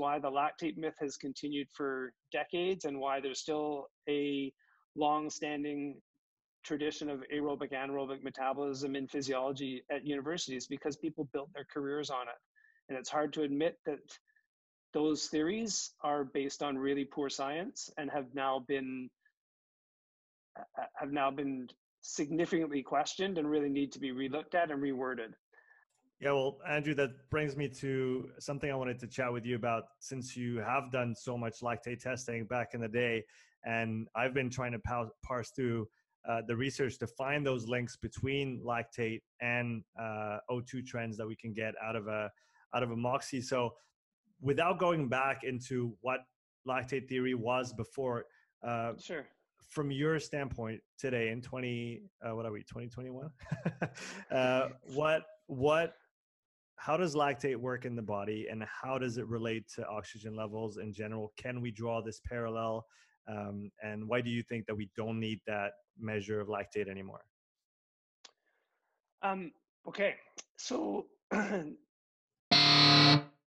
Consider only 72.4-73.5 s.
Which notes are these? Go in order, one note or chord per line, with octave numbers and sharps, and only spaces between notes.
D3 F5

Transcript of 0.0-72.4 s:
why the lactate myth has continued for decades and why there's still a long-standing tradition of aerobic anaerobic metabolism in physiology at universities because people built their careers on it and it's hard to admit that those theories are based on really poor science and have now been have now been significantly questioned and really need to be relooked at and reworded. Yeah, well, Andrew, that brings me to something I wanted to chat with you about since you have done so much lactate testing back in the day. And I've been trying to parse through uh, the research to find those links between lactate and uh, O2 trends that we can get out of a out of a Moxy. So without going back into what lactate theory was before, uh, sure. From your standpoint today in 20, uh, what are we, 2021? uh, what, what, how does lactate work in the body and how does it relate to oxygen levels in general? Can we draw this parallel? Um, and why do you think that we don't need that measure of lactate anymore? Um, okay, so the